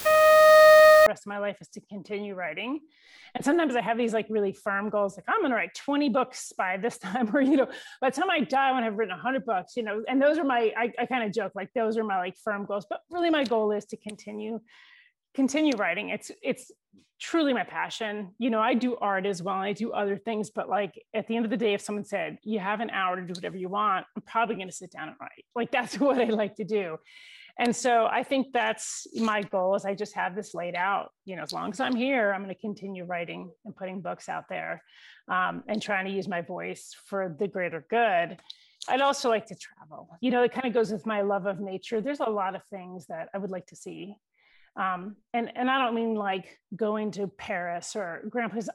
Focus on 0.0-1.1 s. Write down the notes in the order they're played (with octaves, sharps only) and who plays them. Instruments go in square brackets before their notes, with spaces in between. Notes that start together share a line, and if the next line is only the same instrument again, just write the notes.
[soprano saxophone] D#5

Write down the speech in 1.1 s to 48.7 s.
rest of my life is to continue writing. And sometimes i have these like really firm goals like i'm going to write 20 books by this time or you know by the time i die i want to have written 100 books you know? And those are my i, I kind of joke like those are my like firm goals. But really my goal is to continue continue writing. It's it's truly my passion. You know i do art as well i do other things but like at the end of the day if someone said you have an hour to do whatever you want i'm probably going to sit down and write. Like that's what i like to do. And so i think that's my goal is i just have this laid out you know as long as i'm here i'm going to continue writing and putting books out there um, and trying to use my voice for the greater good. I'd also like to travel. You know, it kind of goes with my love of nature. There's a lot of things that I would like to see um, and and I don't mean like going to Paris or grand places.